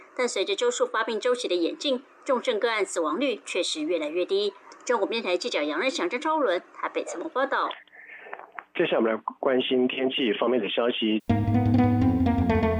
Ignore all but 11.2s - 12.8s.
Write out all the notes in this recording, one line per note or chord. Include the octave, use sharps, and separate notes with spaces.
G#2 A#3
G#2
B3
G#2
C4
B3
G#2
F2 C4
F2
A#3
F2
A3
F2
A3